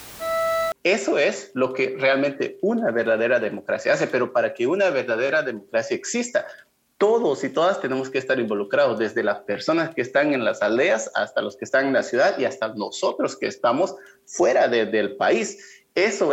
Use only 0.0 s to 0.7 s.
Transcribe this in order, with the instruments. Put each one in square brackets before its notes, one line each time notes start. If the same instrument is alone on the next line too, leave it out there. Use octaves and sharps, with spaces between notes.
[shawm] E5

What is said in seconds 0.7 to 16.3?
eso es lo que realmente una verdadera democracia hace, pero para que una verdadera democracia exista, todos y todas tenemos que estar involucrados, desde las personas que están en las aldeas hasta los que están en la ciudad y hasta nosotros que estamos fuera del país. Eso